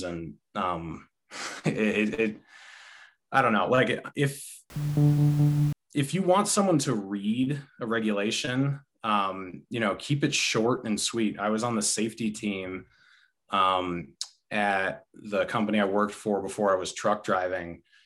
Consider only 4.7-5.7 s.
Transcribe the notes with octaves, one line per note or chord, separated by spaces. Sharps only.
D3
D3
D3
D3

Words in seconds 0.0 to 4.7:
And um, it, it I don't know, like if